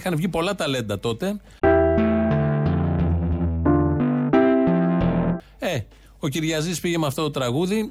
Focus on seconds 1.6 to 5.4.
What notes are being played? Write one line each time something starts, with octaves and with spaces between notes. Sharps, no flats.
E2 E4 G4
A3
D3
F2
E2
E2
D3 D4 F4
B3
C4 E4 G4
F3
E1